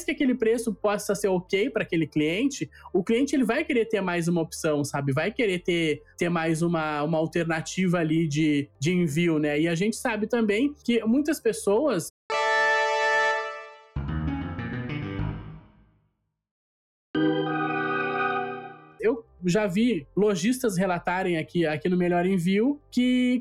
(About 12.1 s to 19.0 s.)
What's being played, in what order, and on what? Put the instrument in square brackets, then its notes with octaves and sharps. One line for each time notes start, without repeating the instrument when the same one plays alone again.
[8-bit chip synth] A4 D5 E5
[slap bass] C#2
D#2
C#4
F2
A#2
B2
D3
G2
G#1
[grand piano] D#3 [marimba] D#4 [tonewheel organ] G4 B4 G6
[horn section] B2 C#4 G4 [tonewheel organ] F#5 G5 D#6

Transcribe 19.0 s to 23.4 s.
eu já vi lojistas relatarem aqui, aqui no Melhor Envio que,